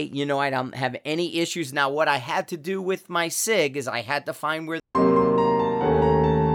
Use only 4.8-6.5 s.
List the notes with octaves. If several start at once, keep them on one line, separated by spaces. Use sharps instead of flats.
C3 F#3 A#3 D#4 C6
C6
A#5
A5
D#2 D#3 A3 C#4 F#5
A#5
A5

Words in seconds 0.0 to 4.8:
You know, I don't have any issues. Now, what I had to do with my SIG is I had to find where